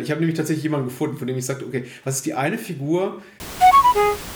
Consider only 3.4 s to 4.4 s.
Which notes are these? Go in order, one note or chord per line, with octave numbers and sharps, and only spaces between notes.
F#5
C#6
B5
G#4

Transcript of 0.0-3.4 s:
Ich habe nämlich tatsächlich jemanden gefunden, von dem ich sagte, okay, was ist die eine Figur,